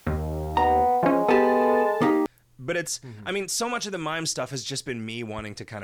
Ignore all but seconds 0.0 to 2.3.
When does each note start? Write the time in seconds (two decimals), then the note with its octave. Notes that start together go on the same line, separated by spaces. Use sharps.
0.07 D#2
0.57 B3 A#5
1.03 F3 G#3 C#4
1.28 B3 G4 A4 A5
2.01 A#3 D#4 G4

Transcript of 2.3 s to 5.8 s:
But it's, Mm-hmm. I mean, so much of the mime stuff has just been me wanting to kind